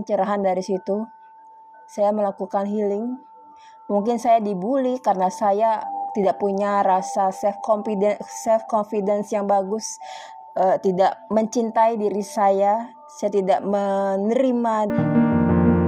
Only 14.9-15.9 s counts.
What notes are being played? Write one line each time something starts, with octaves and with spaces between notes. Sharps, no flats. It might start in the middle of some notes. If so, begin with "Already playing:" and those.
Already playing: A#3 D4
D#3
A#3
F2
F2
A#3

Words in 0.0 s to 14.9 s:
pencerahan dari situ. Saya melakukan healing. Mungkin saya dibully karena saya tidak punya rasa self confidence self confidence yang bagus. Uh, tidak mencintai diri saya saya tidak menerima